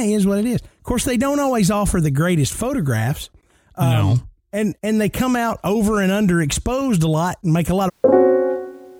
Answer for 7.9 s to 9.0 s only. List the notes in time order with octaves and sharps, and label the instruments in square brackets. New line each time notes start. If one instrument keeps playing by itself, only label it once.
[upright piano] C4
C#4
F#4